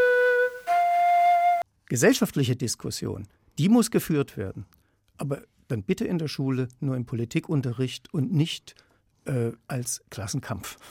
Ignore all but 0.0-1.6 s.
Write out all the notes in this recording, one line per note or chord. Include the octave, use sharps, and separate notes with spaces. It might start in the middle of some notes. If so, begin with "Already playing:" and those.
Already playing: B4
F5